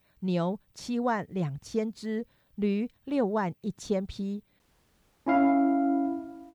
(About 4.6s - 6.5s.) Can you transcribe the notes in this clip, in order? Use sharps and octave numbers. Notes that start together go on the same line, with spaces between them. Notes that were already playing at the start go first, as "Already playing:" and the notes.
C#4 E4 F5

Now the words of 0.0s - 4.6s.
牛七万两千只，驴六万一千匹，